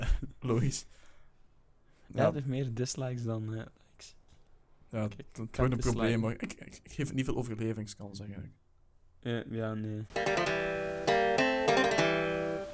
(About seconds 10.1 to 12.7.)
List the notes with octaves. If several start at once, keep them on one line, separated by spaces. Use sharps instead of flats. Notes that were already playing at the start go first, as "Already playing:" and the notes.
G3 A#3
G3 A#3
F3 A3
E3 G3
G3 A#3
A3 C4
G3 A#3
C4
A#3
A3
E3 G3